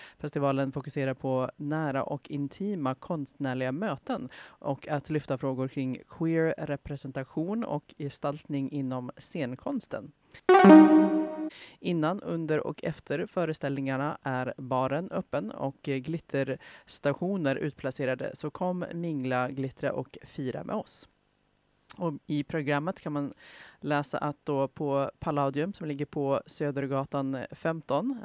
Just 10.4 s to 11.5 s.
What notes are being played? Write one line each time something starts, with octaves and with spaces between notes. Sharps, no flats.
F#4
G4
F#4
G3
D#4